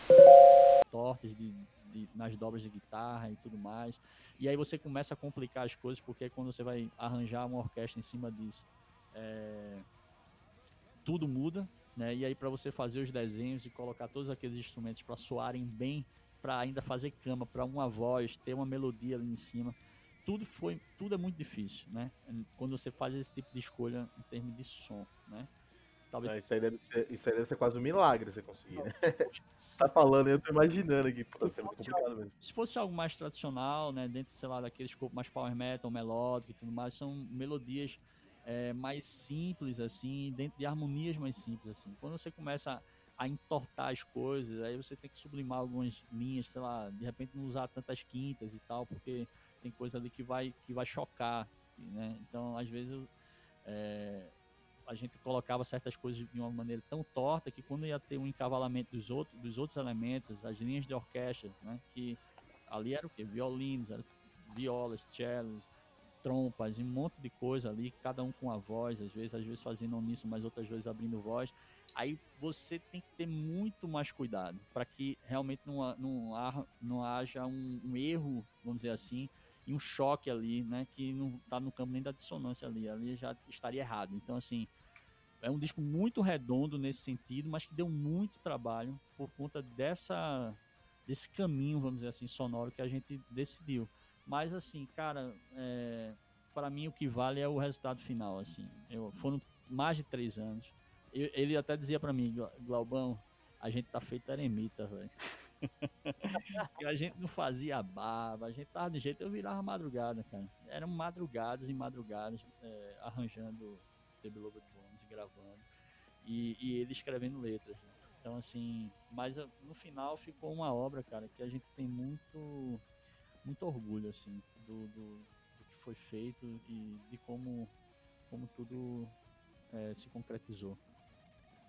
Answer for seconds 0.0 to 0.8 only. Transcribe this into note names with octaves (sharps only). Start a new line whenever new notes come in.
C5
C#5
F5